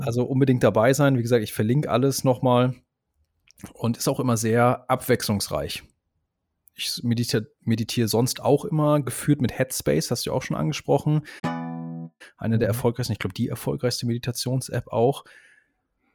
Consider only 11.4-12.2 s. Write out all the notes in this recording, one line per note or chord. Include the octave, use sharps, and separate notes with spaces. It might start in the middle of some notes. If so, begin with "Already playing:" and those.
E3 B3 D5 F#5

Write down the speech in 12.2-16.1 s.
Eine der mhm. erfolgreichsten, ich glaube, die erfolgreichste Meditations-App auch.